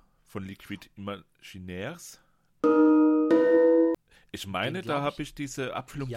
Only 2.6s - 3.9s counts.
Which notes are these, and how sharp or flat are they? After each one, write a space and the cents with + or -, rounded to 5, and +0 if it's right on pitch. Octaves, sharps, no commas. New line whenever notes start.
D#4 -20 A#4 +25 D#6 +5
E4 +0 B4 +0